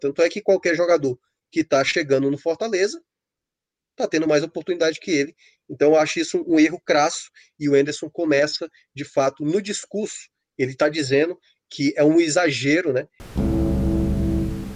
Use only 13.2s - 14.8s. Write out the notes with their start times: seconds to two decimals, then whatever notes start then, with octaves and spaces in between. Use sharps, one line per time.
13.36 D1 C2 A2